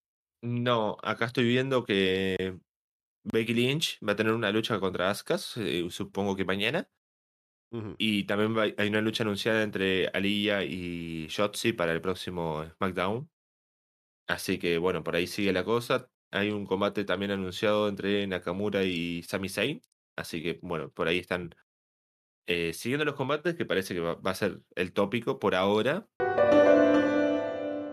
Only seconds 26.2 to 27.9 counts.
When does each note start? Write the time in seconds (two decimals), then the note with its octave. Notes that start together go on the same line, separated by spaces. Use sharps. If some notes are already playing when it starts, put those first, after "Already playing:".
Already playing: F#4 G4 B4
26.37 B4 D5
26.52 D4
26.66 C5 E5
26.94 D4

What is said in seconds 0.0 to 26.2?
No, acá estoy viendo que Becky Lynch va a tener una lucha contra Asuka, eh, supongo que mañana. Y también hay una lucha anunciada entre Aliyah y Shotzi para el próximo SmackDown. Así que bueno, por ahí sigue la cosa. Hay un combate también anunciado entre Nakamura y Sami Zayn. Así que bueno, por ahí están eh, siguiendo los combates, que parece que va, a ser el tópico por ahora.